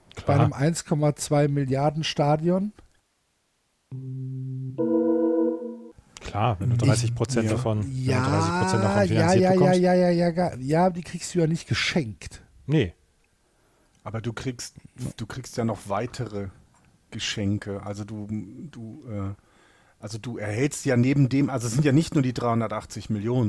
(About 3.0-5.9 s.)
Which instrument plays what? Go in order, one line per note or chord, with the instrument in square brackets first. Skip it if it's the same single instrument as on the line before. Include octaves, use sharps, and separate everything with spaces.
[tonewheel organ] C3
[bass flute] A#3 [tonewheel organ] E4 A#4 B4